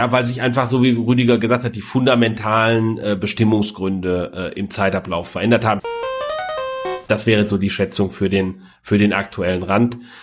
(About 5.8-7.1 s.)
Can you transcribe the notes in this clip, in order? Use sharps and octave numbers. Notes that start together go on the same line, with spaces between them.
A#4
C5
D5
D#5
F#5
D#5
C5
F#4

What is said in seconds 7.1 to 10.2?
Das wäre so die Schätzung für den, für den aktuellen Rand.